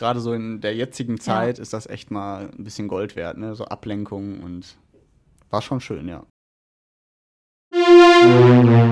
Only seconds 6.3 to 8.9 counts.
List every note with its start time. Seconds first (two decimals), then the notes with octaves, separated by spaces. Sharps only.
7.71 F4
8.20 B2
8.58 A#2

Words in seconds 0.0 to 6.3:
Gerade so in der jetzigen Zeit ist das echt mal ein bisschen Gold wert, ne? So Ablenkung und war schon schön, ja.